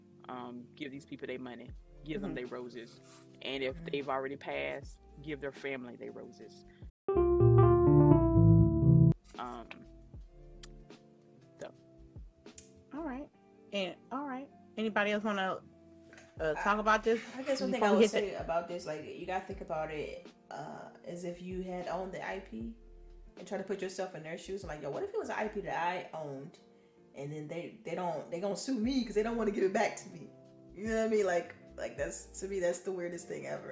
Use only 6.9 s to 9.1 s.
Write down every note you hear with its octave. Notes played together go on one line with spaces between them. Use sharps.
G4
C2 F4
A#2 G4
G4
D2 F4
D3 D4
D4
A#1 E4
A2 E3
D2
C3 E3